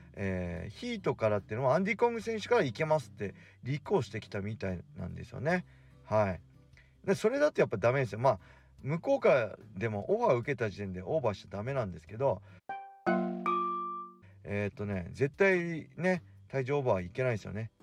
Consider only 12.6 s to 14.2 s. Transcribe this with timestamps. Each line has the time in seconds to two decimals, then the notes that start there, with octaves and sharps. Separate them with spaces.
12.69 G5
13.07 F#3 A#3 F4 E5 F#5
13.46 F4 D6 D#6